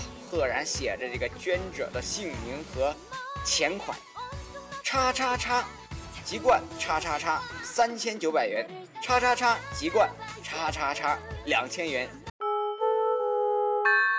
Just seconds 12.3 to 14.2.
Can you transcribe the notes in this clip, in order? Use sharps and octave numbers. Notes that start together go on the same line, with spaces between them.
G#4 E6
A4 B4
G#4
C#6 G6 A6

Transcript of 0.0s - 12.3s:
赫然写着这个捐者的姓名和钱款，叉叉叉。籍贯叉叉叉三千九百元，叉叉叉籍贯叉叉叉两千元，